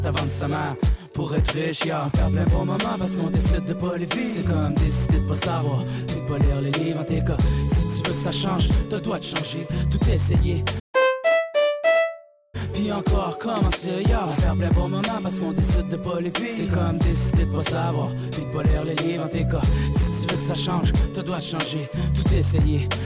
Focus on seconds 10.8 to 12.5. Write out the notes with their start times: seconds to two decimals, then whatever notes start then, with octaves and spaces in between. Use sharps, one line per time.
10.95 C5
11.25 E5
11.55 D5
11.85 E5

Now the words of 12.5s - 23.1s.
Puis encore commencer, y'a On perd plein bon moment parce qu'on décide de pas les vivre. C'est comme décider de pas savoir, de pas lire les livres en tes cas Si tu veux que ça change, te dois de changer, tout essayer.